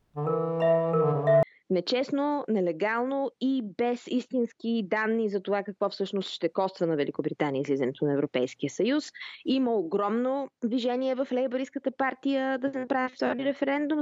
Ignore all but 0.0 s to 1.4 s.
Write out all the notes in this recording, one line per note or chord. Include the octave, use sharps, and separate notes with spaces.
D3
E3 A#4
E5 B5
E3 A#4
D3
C#3
D3 E5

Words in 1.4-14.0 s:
нечестно, нелегално и без истински данни за това какво всъщност ще коства на Великобритания излизането на Европейския съюз. Има огромно движение в лейбористската партия да се направи втори референдум.